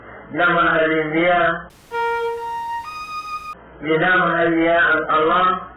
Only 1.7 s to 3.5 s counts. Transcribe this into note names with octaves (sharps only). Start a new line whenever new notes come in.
A#4
A#5
D#6